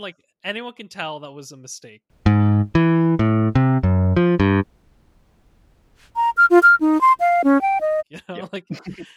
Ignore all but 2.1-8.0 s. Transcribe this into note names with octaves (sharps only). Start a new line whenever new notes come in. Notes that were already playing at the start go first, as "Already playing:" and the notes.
G#2
E3
A2
C3
F#2
F3
G2
A#5
F6
F4
F6
D#4
C6
F5
C#4
G5
D#5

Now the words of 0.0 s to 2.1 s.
Like anyone can tell that was a mistake.